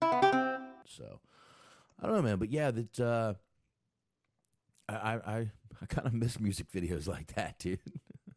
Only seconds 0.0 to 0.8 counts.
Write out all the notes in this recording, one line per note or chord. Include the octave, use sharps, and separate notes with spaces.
E4
B3
G4
C4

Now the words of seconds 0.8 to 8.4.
So I don't know, man, but yeah, that uh, I I I kind of miss music videos like that, dude.